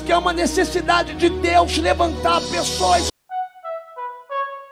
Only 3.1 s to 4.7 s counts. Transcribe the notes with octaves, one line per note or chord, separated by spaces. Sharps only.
F#5
E5
B4
C#5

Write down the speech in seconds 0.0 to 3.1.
que é uma necessidade de Deus levantar pessoas